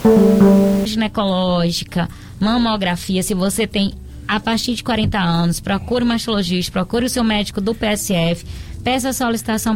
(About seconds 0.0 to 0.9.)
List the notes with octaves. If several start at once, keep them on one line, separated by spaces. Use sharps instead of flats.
A3
G3
G3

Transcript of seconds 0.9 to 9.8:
ginecológica, mamografia. Se você tem a partir de 40 anos, procure o mastologista, procure o seu médico do PSF, peça solicitação